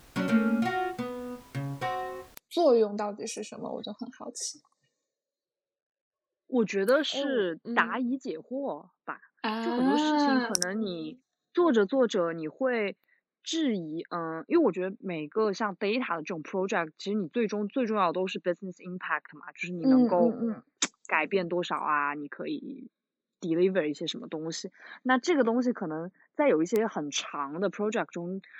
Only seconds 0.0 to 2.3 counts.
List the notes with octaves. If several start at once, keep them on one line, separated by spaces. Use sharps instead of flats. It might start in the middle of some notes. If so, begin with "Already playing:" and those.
F#3 C#4 D4
A3 A#3 C#4
F4 F#4
B3
C#3
C4 F#4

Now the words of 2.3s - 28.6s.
作用到底是什么，我就很好奇。我觉得是答疑解惑吧，就很多事情可能你做着做着你会 质疑，嗯，因为我觉得每个像 data 的这种 project，其实你最终最重要的都是 business impact 嘛，就是你能够。改变多少啊？你可以 deliver 一些什么东西？那这个东西可能在有一些很长的 project 中，